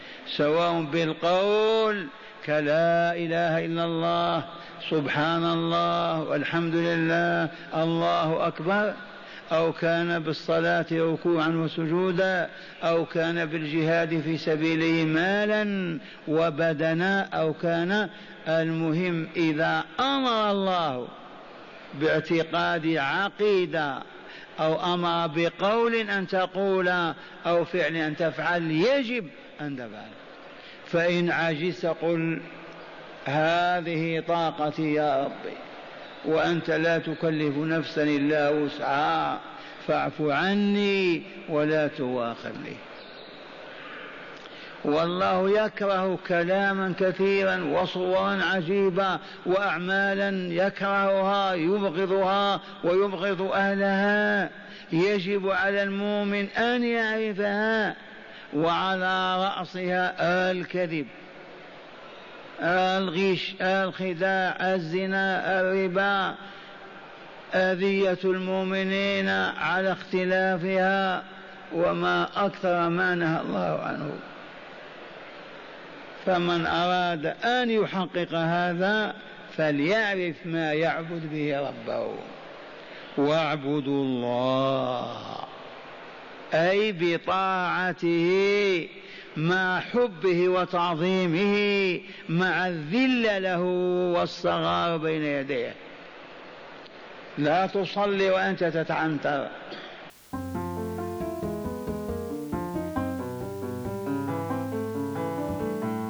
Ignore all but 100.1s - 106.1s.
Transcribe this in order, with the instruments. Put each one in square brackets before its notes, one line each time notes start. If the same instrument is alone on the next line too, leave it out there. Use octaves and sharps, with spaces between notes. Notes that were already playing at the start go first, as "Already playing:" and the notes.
[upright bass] F#2 [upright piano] C4
[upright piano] F3
A3
F4
[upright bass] F2 [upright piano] E4
[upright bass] E2 [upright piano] G#3
[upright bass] F2 [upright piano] B3
[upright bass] E2 [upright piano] G#3
[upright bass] F2 [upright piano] A#3
[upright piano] D3
[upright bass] E2 [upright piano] F3
[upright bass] F2 [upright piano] D#4
[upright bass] F#2 [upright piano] C4
[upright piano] B2
[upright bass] G2 [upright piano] G3
[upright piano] B2
[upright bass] G#2 [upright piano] G3
[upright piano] C#3
E3
C4
A3
C#3
E3
D4
[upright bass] F#2
[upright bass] G2 [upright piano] A3
[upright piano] A2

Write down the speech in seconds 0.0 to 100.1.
سواء بالقول كلا إله إلا الله سبحان الله والحمد لله الله أكبر. أو كان بالصلاة ركوعا وسجودا أو كان بالجهاد في سبيله مالا وبدنا أو كان المهم إذا أمر الله باعتقاد عقيدة أو أمر بقول أن تقول أو فعل أن تفعل يجب أن تفعل. فإن عجزت قل هذه طاقتي يا ربي. وأنت لا تكلف نفسا إلا وسعها. فاعف عني ولا تواخذني والله يكره كلاما كثيرا وصورا عجيبة وأعمالا يكرهها يبغضها ويبغض أهلها. يجب على المؤمن أن يعرفها وعلى رأسها الكذب الغش الخداع الزنا الربا أذية المؤمنين على اختلافها وما أكثر ما نهى الله عنه. فمن أراد أن يحقق هذا فليعرف ما يعبد به ربه. واعبدوا الله أي بطاعته مع حبه وتعظيمه مع الذل له والصغار بين يديه. لا تصلي وأنت تتعنتر.